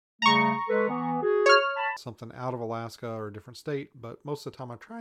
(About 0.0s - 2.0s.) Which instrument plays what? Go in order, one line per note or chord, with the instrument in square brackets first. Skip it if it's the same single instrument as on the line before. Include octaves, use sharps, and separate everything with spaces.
[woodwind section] C#3 G3 A3 [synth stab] A#5 C#6
[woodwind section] G#3 A4 B4
E3 B3
F#4 G#4
[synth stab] C#5 F6
[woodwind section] A5 B5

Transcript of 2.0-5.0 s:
something out of Alaska or a different state, but most of the time, I try